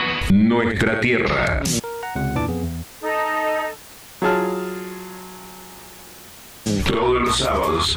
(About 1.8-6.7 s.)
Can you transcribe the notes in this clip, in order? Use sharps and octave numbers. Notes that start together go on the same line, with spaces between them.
A#4
F#5 A#5
C#2 C3 F#5
E2 A#2 E3 D4 A5 D6
F2 B3 G#4
E2
D#4 A4
F#3 F4 G#4 A5 F6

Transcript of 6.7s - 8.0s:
Todos los sábados.